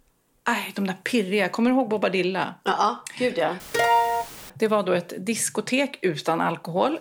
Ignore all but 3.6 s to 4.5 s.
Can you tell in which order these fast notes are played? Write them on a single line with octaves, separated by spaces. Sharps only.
A#4 F5 A#5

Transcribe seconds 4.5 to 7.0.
Det var då ett diskotek utan alkohol.